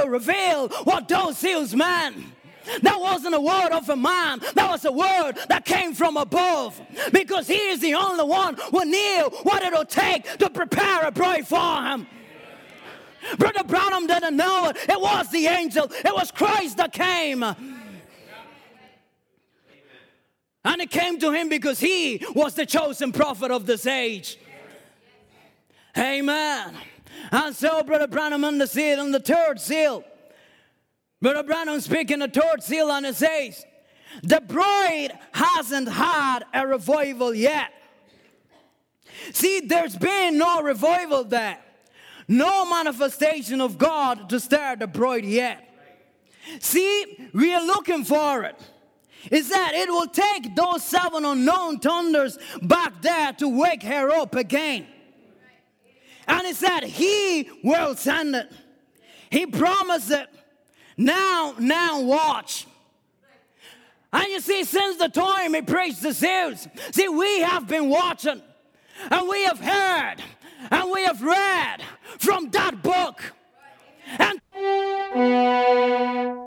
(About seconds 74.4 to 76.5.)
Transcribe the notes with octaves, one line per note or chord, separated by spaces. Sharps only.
G4
B3